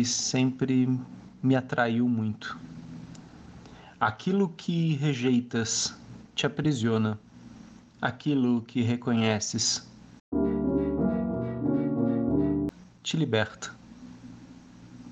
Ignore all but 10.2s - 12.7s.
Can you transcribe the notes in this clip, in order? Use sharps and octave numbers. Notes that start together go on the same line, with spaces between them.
D2 D3 G3 A#3 E4
D2 D3 G3 C#4
F#2 E3 A#3
B2 A#3 E4
D3 A#3 C#4 F#4
A#2 A#3 C#4
D2 D3 G3 A#3 E4